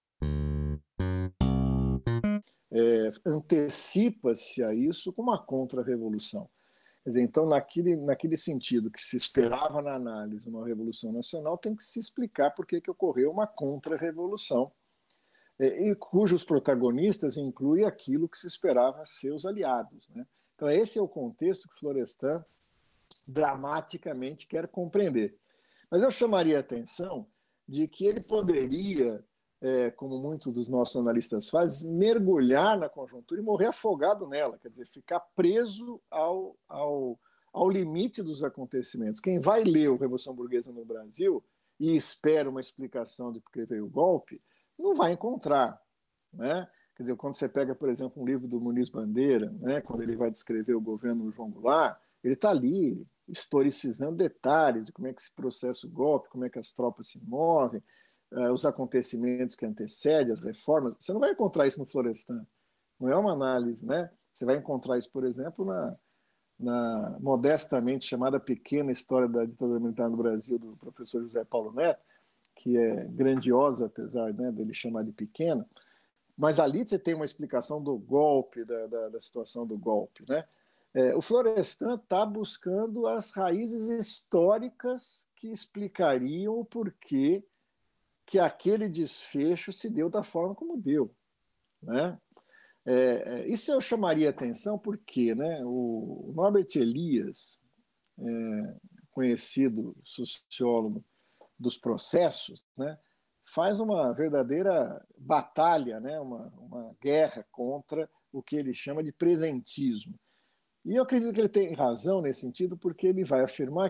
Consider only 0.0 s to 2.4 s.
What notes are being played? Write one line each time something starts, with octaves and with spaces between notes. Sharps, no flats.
D2
F#2
C2
A#2
G#3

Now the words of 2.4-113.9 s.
é, antecipa-se a isso com uma contra-revolução. Dizer, então, naquele, naquele sentido que se esperava na análise uma revolução nacional, tem que se explicar por que, ocorreu uma contra-revolução, é, e cujos protagonistas incluem aquilo que se esperava ser os aliados. Né? Então, esse é o contexto que Florestan dramaticamente quer compreender. Mas eu chamaria a atenção de que ele poderia é, como muitos dos nossos analistas fazem, mergulhar na conjuntura e morrer afogado nela, quer dizer, ficar preso ao, ao, ao limite dos acontecimentos. Quem vai ler o Revolução Burguesa no Brasil e espera uma explicação de por que veio o golpe, não vai encontrar. Né? Quer dizer, quando você pega, por exemplo, um livro do Muniz Bandeira, né, quando ele vai descrever o governo João Goulart, ele está ali historicizando detalhes de como é que se processa o golpe, como é que as tropas se movem, uh, os acontecimentos que antecedem as reformas, você não vai encontrar isso no Florestan. Não é uma análise, né? Você vai encontrar isso, por exemplo, na, na modestamente chamada Pequena História da Ditadura Militar no Brasil, do professor José Paulo Neto, que é grandiosa, apesar né, dele chamar de pequena, mas ali você tem uma explicação do golpe, da, da, da situação do golpe. Né? É, o Florestan está buscando as raízes históricas que explicariam o porquê que aquele desfecho se deu da forma como deu. Né? É, é, isso eu chamaria atenção porque né, o Norbert Elias, é, conhecido sociólogo dos processos, né, faz uma verdadeira batalha, né, uma, uma guerra contra o que ele chama de presentismo. E eu acredito que ele tem razão nesse sentido, porque ele vai afirmar